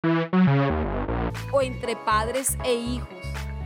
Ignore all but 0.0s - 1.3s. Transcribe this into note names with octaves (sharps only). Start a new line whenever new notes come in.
E3
F#3
C#3
D#2
G1
A#1